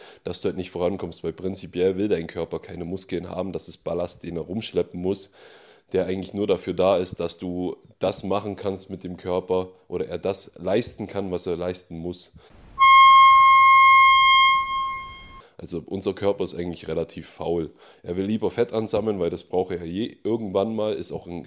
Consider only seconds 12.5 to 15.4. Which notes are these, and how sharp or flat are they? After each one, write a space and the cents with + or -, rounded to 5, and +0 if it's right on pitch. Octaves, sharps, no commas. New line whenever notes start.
C6 +40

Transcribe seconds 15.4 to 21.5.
Also unser Körper ist eigentlich relativ faul. Er will lieber Fett ansammeln, weil das braucht er je irgendwann mal, ist auch eine